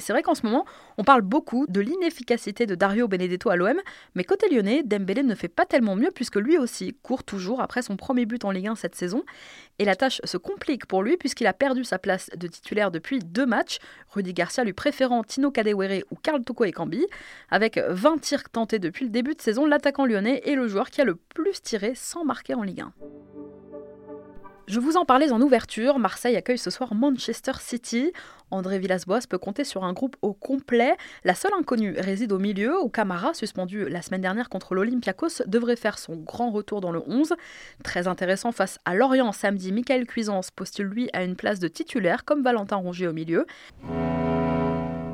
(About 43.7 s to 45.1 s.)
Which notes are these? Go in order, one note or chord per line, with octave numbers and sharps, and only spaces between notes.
E2 C#3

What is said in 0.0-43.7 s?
C'est vrai qu'en ce moment, on parle beaucoup de l'inefficacité de Dario Benedetto à l'OM, mais côté lyonnais, Dembélé ne fait pas tellement mieux puisque lui aussi court toujours après son premier but en Ligue 1 cette saison. Et la tâche se complique pour lui puisqu'il a perdu sa place de titulaire depuis deux matchs, Rudy Garcia lui préférant Tino Kadewere ou Karl Toko Ekambi. Avec 20 tirs tentés depuis le début de saison, l'attaquant lyonnais est le joueur qui a le plus tiré sans marquer en Ligue 1. Je vous en parlais en ouverture, Marseille accueille ce soir Manchester City. André Villas-Boas peut compter sur un groupe au complet. La seule inconnue réside au milieu, où Camara, suspendu la semaine dernière contre l'Olympiakos, devrait faire son grand retour dans le 11. Très intéressant face à Lorient samedi, Michael Cuisance postule lui à une place de titulaire comme Valentin Rongier au milieu.